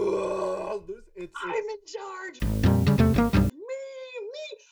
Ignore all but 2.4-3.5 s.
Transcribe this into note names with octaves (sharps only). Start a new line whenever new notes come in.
G#1
F2 A#2 G3
C#3 G3
E2 C3 A3
G#1 C3 A#3
B1 E2 G2 G3